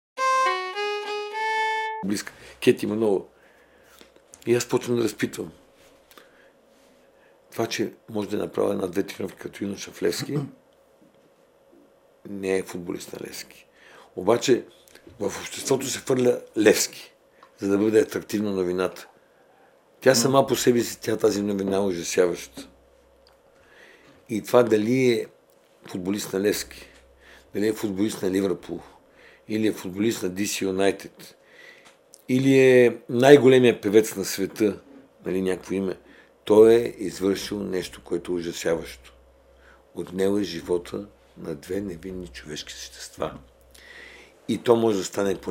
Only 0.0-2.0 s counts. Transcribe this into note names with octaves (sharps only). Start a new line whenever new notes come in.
C5
F#4
G#4
G#4
A4